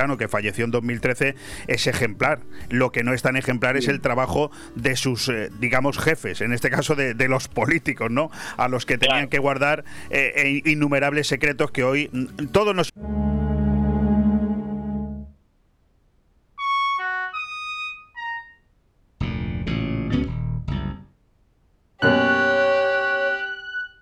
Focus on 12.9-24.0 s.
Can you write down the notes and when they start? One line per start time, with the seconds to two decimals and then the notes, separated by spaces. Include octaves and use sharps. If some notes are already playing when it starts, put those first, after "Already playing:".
13.01 D2 G#3
16.59 C#6
16.99 F#4
17.35 D#6
18.16 A#5
19.20 F1 D2 A#2
19.66 A1 A#2 C#3
20.12 C#2 B2 B3 C#4
20.27 D#1
20.68 F#1 C2
22.02 F#2 B2 A#3 G4 C#5 F#6